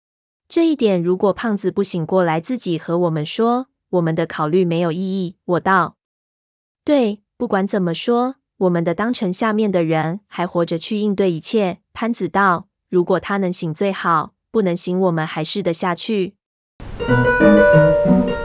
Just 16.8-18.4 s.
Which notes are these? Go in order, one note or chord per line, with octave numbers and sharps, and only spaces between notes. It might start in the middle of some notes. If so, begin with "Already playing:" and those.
A#4
B2 B4
B4
G#3 D#4 A#4 D5
B4
D#3 A#4
F#3 B3
A#4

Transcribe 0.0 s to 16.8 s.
这一点，如果胖子不醒过来，自己和我们说，我们的考虑没有意义。我道：对，不管怎么说，我们的当成下面的人还活着去应对一切。潘子道：如果他能醒最好，不能醒，我们还是得下去。